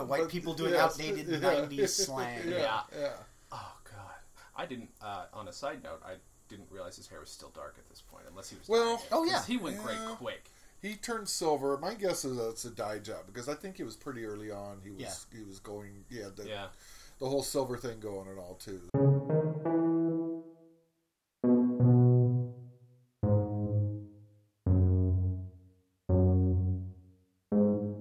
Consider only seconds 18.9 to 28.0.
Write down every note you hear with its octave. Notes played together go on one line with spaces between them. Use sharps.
C#3
D#3
E3
B2
B2
G#2
F#2
F#2
G#2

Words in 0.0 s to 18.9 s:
White people doing Yes, outdated yeah. '90s slang. yeah, Yeah. yeah. Oh god, I didn't. Uh, on a side note, I didn't realize his hair was still dark at this point, unless he was. Well- dyeing Oh, yeah. 'cause he went Yeah. gray quick. He turned silver. My guess is that it's a dye job because I think he was pretty early on. He was Yeah. he was going yeah the, Yeah, the whole silver thing going and all too.